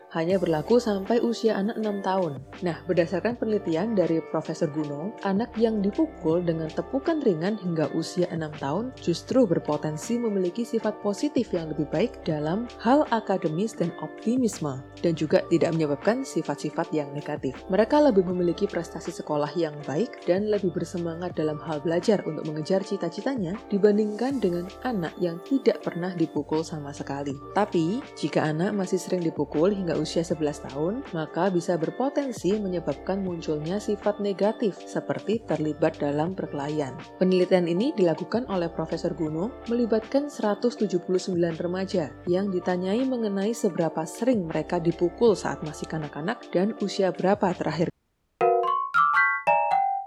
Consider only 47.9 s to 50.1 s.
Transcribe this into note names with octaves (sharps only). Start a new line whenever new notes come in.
F#4 A#4 B4 F5 F#5
C6 C#6
D6 E6 F6
A5 C#6 F6 G6 B6
D5 E5 G#5 A#5 E7
F#5 G5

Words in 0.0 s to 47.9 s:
hanya berlaku sampai usia anak 6 tahun. Nah, berdasarkan penelitian dari Profesor Guno, anak yang dipukul dengan tepukan ringan hingga usia 6 tahun justru berpotensi memiliki sifat positif yang lebih baik dalam hal akademis dan optimisme, dan juga tidak menyebabkan sifat-sifat yang negatif. Mereka lebih memiliki prestasi sekolah yang baik dan lebih bersemangat dalam hal belajar untuk mengejar cita-citanya dibandingkan dengan anak yang tidak pernah dipukul sekali. Tapi, jika anak masih sering dipukul hingga usia 11 tahun, maka bisa berpotensi menyebabkan munculnya sifat negatif seperti terlibat dalam perkelahian. Penelitian ini dilakukan oleh Profesor Guno melibatkan 179 remaja yang ditanyai mengenai seberapa sering mereka dipukul saat masih kanak-kanak dan usia berapa terakhir